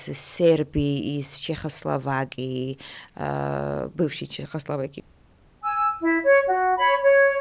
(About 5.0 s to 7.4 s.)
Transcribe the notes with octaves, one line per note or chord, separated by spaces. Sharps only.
G#5 E6
E4
C#5
F#4
C#5 B5
C#5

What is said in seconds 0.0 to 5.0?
Сербии, из Чехословакии, э, бывшей Чехословакии,